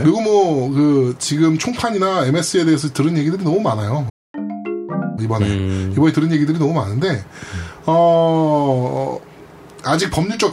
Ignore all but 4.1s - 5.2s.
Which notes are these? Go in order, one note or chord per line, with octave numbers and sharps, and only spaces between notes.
G#3 D4
F5
F4 G#4
D#3 F#3 G3 C4
A#3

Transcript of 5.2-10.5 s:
이번에. 음. 이번에 들은 얘기들이 너무 많은데, 어, 아직 법률적